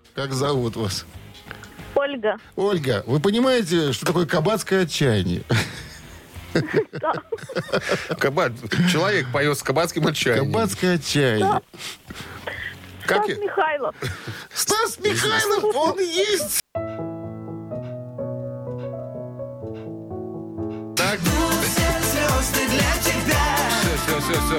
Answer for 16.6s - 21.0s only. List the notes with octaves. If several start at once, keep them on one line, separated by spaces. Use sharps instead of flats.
A2 E5
E3
A2
E3
B2 D#5
B2 C#5
C#5
B2 B4
C#5
E5
D#5
B2
C#5
A2 A4
E3
A2 F#4
E3
A2 G#4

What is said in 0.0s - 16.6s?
Как зовут вас? Ольга. Ольга, вы понимаете, что такое кабацкое отчаяние? Кабат. Человек поет с кабацким отчаянием. Кабацкое отчаяние. Как Стас я- Михайлов. Стас Михайлов, он есть.